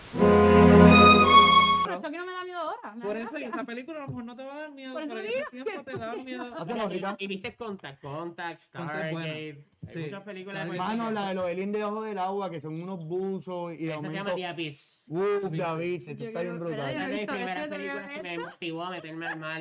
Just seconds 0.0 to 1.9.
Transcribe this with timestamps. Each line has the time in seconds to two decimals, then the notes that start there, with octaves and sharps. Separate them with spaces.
0.16 F2 F3 G#3 B3
0.90 D#6
1.27 C#6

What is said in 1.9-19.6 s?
Pero esto que no me da miedo ahora. me da Por eso, y gracia. esa película a lo mejor no te va a dar miedo, Por eso digo ese tiempo te daba miedo. Hacemos ahorita. Y viste Contact, Contact, Contact, bueno. Stargate. Hay Sí. muchas películas de Stargate. Mano, la de los aliens debajo del agua, que son unos buzos y de Esta se llama. The Abyss. Uh, David, eso Yo está bien brutal. Esa es no de visto primeras esto, tengo que me motivó a meterme al mar.